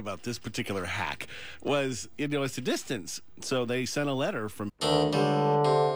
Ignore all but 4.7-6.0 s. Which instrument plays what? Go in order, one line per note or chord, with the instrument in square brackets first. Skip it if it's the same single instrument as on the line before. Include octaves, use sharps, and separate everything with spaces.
[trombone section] D2 [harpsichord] D#3 D4 A4
[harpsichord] C#2 G3 [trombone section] D3
[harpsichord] C3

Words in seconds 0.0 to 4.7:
about this particular hack was, you know, it's a distance. So they sent a letter from